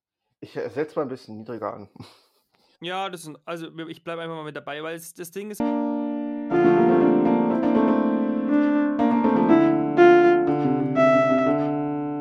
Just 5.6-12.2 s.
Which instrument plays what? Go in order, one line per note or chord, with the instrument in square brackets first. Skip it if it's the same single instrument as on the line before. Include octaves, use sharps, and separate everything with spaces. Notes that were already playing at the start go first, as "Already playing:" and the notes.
Already playing: [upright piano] A#3 D4
[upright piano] D3 F3 [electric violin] F4
[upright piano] F3 A3
G3 A#3
A3 C4
A#3 D4
A#3 D4
C4 E4
A#3 D4
A3 C4
A3 C4
[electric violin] D4
[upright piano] A#3 D4
A#3 D4
A3 C4
F3 A3
[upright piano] D3 [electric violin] E4
[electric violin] F4
[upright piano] D3
C3
D3
[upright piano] C3 [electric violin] E5
[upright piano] C3
C3
D3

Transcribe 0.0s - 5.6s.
ich setze mal ein bisschen niedriger an. Ja, das ist, also ich bleibe einfach mal mit dabei, weil es, das Ding ist